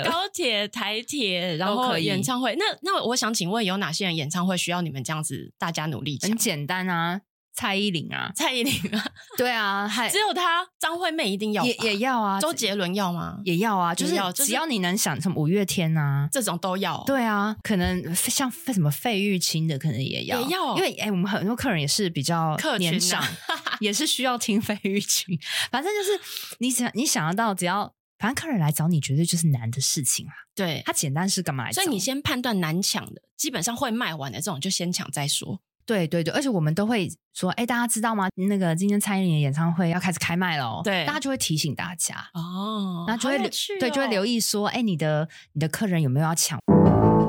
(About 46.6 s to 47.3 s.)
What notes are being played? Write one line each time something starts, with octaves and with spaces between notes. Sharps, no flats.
G2 E3 A3
A1
E3 A3